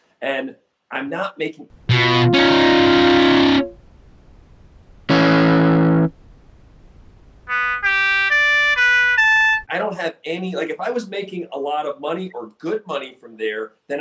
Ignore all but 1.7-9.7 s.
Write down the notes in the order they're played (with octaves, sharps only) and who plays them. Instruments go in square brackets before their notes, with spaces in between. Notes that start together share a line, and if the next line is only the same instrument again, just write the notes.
[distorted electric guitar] B2 [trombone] F4
[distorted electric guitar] C#4 D#4
[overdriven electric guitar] E3 C#4
[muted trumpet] B3
G4
D5
B4
A5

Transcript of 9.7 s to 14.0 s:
I don't have any. Like if I was making a lot of money or good money from there, then